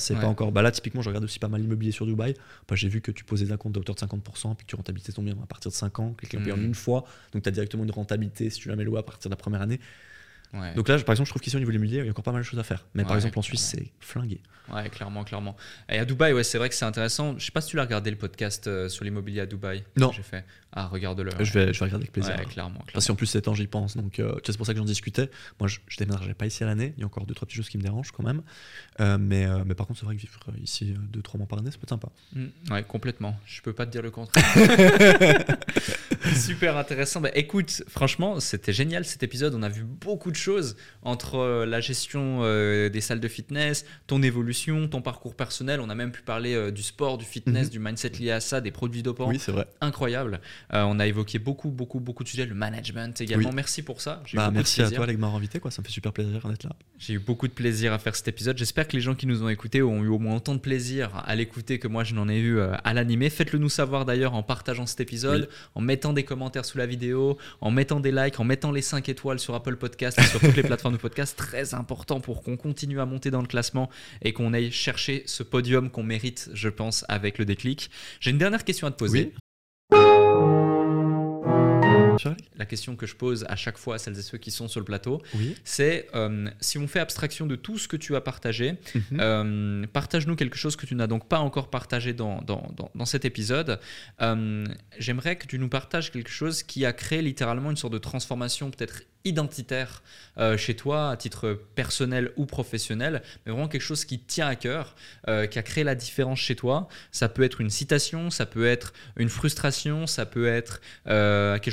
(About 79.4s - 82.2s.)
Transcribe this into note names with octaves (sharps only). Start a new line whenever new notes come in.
G#2 G#4 D#6
D#3
B2 E3
A2 G#3 A#5